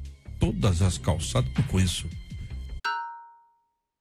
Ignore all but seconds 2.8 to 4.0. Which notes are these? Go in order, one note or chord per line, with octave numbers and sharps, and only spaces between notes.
A#5 E6 F#6 G6